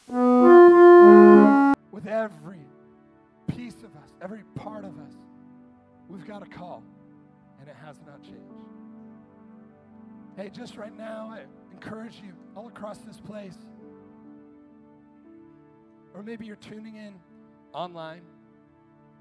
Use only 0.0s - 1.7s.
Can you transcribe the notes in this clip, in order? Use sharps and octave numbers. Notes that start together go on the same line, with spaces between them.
B3
F4
F4
G#3
C#4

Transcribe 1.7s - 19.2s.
with every piece of us, every part of us. We've got a call, and it has not changed. Hey, just right now, I encourage you all across this place, or maybe you're tuning in online